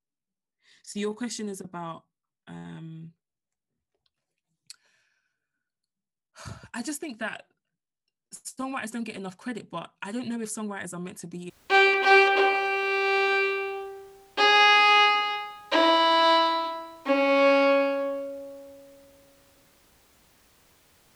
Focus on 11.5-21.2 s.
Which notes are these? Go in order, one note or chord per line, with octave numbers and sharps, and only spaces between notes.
G4
G4
G4
G#4
E4
C#4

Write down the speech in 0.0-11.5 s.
so your question is about. Um, I just think that songwriters don't get enough credit, but I don't know if songwriters are meant to be